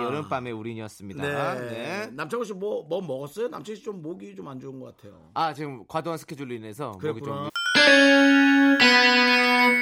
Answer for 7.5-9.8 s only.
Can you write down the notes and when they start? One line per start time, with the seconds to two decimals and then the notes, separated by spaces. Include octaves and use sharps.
7.56 F6
7.66 F#6
7.76 D4 G#6
7.87 C#4 A6
8.80 B3 B6
9.28 C#7
9.44 C#7
9.59 C#7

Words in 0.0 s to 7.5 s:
여름밤의 우린이었습니다. 네. 네. 남창호 씨뭐 뭐 먹었어요? 남창호 씨좀 목이 좀 안 좋은 것 같아요. 아 지금 과도한 스케줄로 인해서 목이 좀 그랬구나.